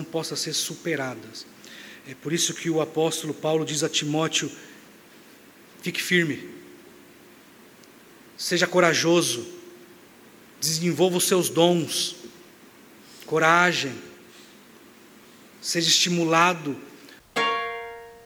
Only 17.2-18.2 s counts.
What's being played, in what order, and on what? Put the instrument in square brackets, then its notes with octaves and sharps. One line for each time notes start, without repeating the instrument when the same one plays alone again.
[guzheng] A#4 C#5 F5 G5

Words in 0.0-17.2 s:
possa ser superada. É por isso que o apóstolo Paulo diz a Timóteo: fique firme, seja corajoso, desenvolva os seus dons, coragem, seja estimulado